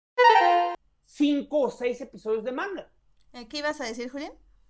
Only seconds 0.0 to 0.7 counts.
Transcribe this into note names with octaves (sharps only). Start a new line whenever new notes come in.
B4
A#5
A4
G5
F4